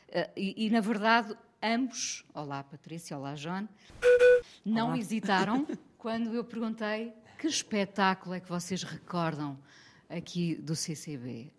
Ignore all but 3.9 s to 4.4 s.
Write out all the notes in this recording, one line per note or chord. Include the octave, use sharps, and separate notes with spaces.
B4
B4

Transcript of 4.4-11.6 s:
não olá. hesitaram quando eu perguntei que espetáculo é que vocês recordam aqui do CCB?